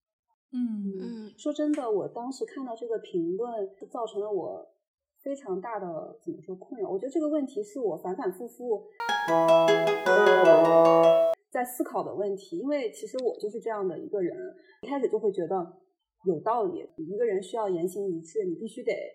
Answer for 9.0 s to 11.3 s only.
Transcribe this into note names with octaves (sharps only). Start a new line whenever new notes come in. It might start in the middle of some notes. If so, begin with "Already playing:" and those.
Already playing: A#4
G#5
E3 B5
E5
G#4
G#4
F#3 B4
G#3
F#3 G#4
F#3
E3 E5
D#3
E3
A#5
C#5
E5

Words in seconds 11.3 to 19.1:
在思考的问题，因为其实我就是这样的一个人，一开始就会觉得有道理。一个人需要言行一致，你必须得